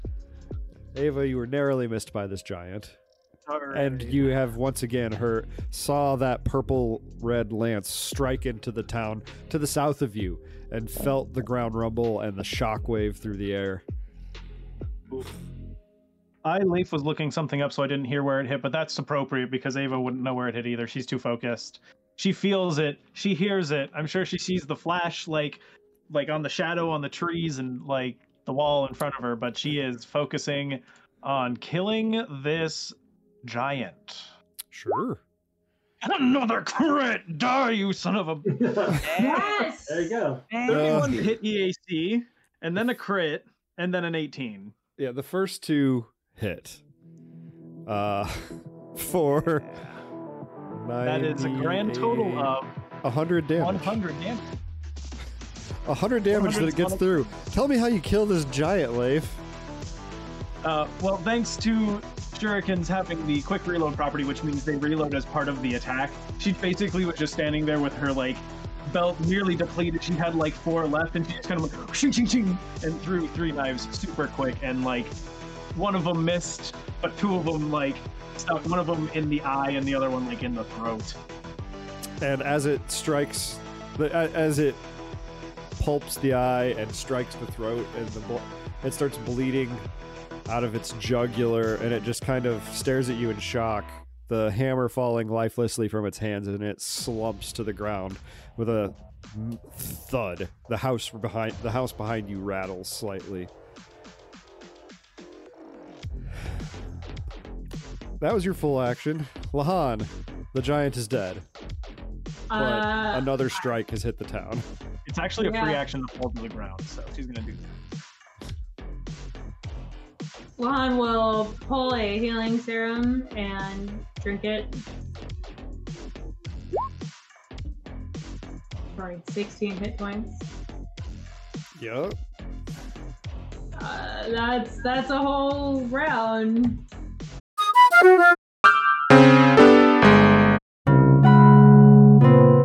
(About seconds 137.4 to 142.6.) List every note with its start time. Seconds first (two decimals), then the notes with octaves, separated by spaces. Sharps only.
137.58 D#6
137.74 B5
137.90 F5
138.03 F#4
138.18 F4
138.64 D6 E6 F6 G6
139.10 C#3 C4
139.57 B3 D4 G4 A4
140.02 G1 G#3
140.87 C2 C#3
141.23 G#3 F4 F#5 B5
142.21 A#2 B3 C4